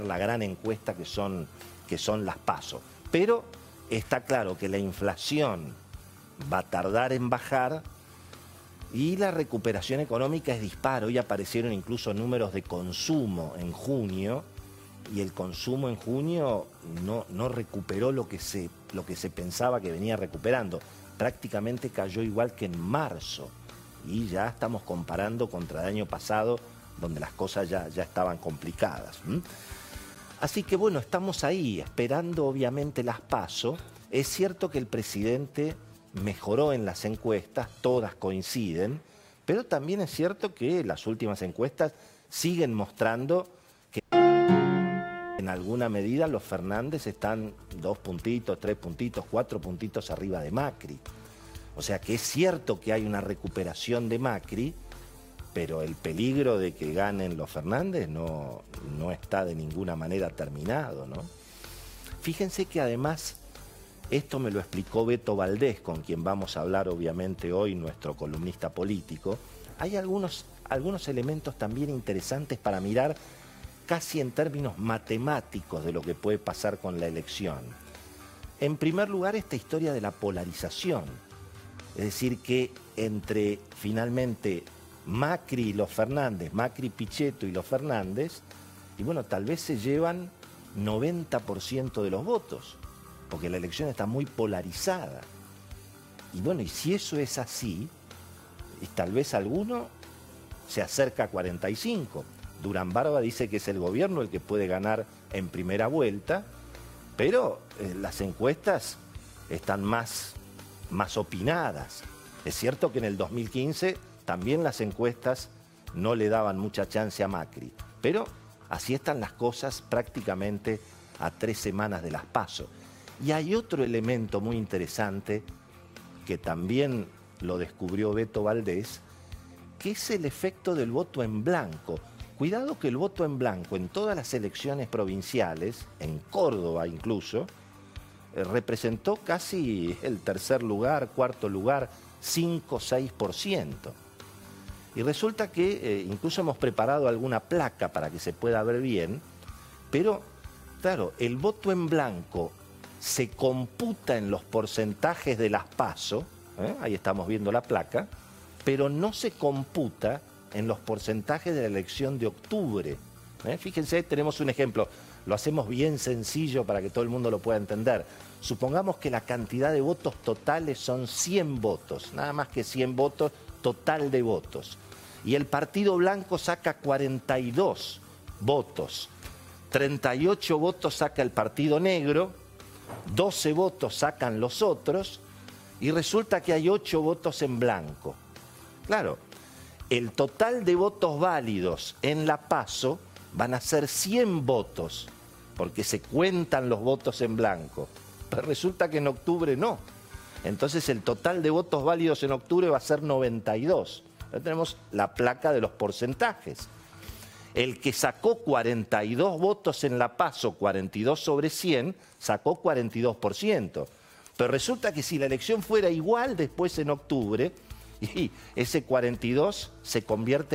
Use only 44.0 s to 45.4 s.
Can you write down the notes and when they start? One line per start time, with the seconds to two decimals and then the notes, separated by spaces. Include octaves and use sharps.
44.12 D2 F4 F5
44.48 C#3 F#3